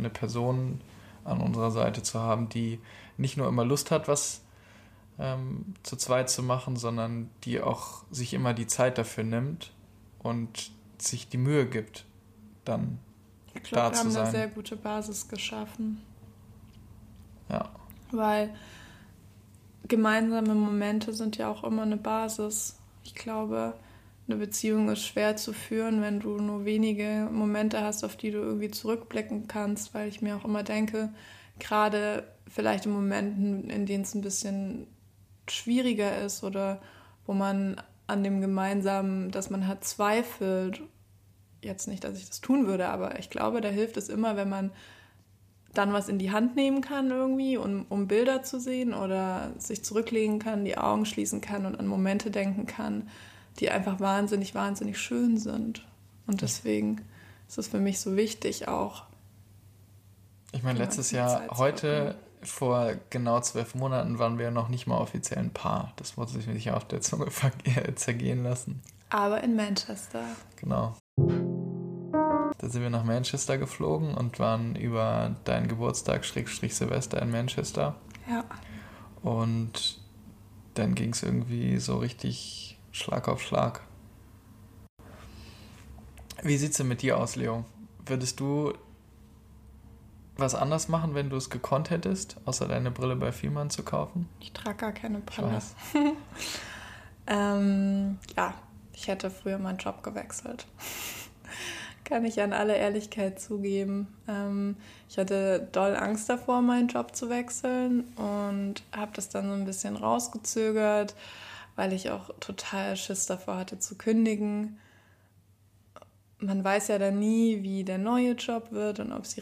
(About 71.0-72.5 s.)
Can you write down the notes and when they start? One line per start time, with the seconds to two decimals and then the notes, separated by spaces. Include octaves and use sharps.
71.17 C3 F3 G#3
72.13 D#4
72.30 D4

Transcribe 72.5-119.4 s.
da sind wir nach Manchester geflogen und waren über deinen Geburtstag, Schrägstrich Silvester in Manchester. Ja. Und dann ging es irgendwie so richtig Schlag auf Schlag. Wie sieht es denn mit dir aus, Leo? Würdest du was anders machen, wenn du es gekonnt hättest, außer deine Brille bei Fiemann zu kaufen? Ich trage gar keine Brille. ähm, ja, ich hätte früher meinen Job gewechselt. Kann ich an alle Ehrlichkeit zugeben. Ähm, ich hatte doll Angst davor, meinen Job zu wechseln und habe das dann so ein bisschen rausgezögert, weil ich auch total Schiss davor hatte zu kündigen man weiß ja dann nie, wie der neue Job wird und ob es die